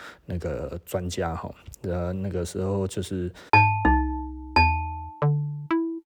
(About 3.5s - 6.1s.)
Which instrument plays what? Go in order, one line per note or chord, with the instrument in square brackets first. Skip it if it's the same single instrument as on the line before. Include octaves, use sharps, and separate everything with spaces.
[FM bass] G#2 [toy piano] A5
[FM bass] C2 [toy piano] D#4
[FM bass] E2 [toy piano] A5
[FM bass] D3
E4